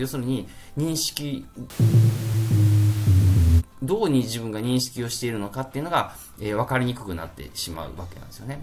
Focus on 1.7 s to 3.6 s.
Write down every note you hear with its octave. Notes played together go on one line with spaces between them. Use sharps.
A2
A2
G#2
F#2
F#2
E2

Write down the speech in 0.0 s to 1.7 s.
要するに、認識、